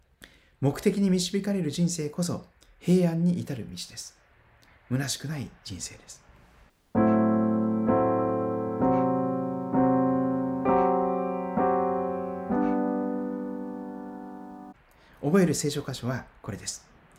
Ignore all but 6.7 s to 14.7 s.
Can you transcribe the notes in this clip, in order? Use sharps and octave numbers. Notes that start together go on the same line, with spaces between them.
A2 F#3 A3 C4 E4
A2 F#3 A3 C4 E4
C3 F#3 C4
C3 F#3 C4
F#3 C4 G4
F#3 C4 G4
G3 B3 D4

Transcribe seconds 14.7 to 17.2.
覚える聖書箇所はこれです。